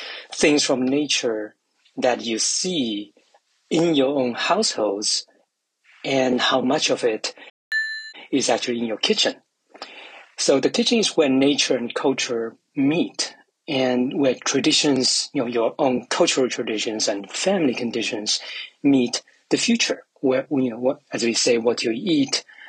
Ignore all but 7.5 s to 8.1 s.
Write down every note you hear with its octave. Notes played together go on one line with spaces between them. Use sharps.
A6